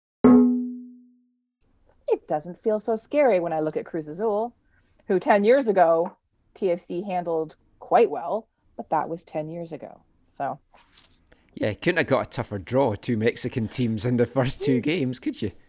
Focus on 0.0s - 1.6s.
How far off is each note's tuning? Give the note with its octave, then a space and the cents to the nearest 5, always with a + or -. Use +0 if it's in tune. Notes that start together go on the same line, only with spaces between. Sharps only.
B3 +0 G#4 +15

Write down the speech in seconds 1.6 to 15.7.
it doesn't feel so scary when I look at Cruz Azul, who 10 years ago TFC handled quite well, but that was 10 years ago. So, Yeah, couldn't have got a tougher draw. Two Mexican teams in the first two hmm. games, could you?